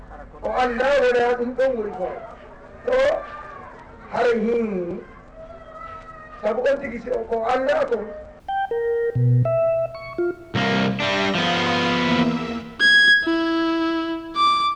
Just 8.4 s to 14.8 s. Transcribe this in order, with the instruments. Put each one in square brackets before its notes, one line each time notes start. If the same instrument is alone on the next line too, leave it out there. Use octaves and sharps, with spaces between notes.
[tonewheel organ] G5
A#4
B2
E5
C#6
F4
[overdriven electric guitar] C2 A#3
[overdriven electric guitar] G3 D4 [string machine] E5 A#6
[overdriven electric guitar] F3 B3 [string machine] F5 C6 D#6
[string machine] E2 A#3 E5
[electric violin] G#6
E4
D6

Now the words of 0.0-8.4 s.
o annda wona ɗum ɗon woni ko. Ɗo haray hin saabu on tigi si ko annda kon